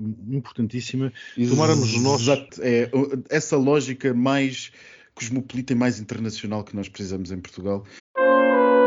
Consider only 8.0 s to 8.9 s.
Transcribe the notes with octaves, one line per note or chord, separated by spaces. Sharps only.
A#3 C#4 F4 C5
B4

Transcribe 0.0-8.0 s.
importantíssima. Tomáramos o nosso- Exato, é essa lógica mais cosmopolita e mais internacional que nós precisamos em Portugal.